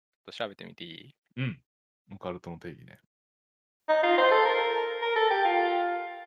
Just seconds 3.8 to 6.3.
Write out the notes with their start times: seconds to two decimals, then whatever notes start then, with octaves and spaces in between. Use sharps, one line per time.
3.89 D#4
4.03 F4
4.18 C5
4.31 A4
4.45 A#4
5.02 A#4
5.16 A4
5.30 G4
5.45 F4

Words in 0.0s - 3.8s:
ちょっと調べてみていい？うん。オカルトの定義ね。